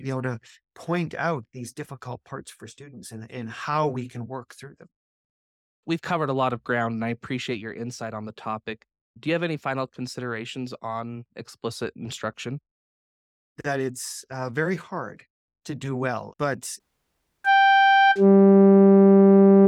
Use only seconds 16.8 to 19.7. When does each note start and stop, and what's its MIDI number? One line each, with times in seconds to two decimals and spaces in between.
17.45 18.11 79
18.17 19.65 55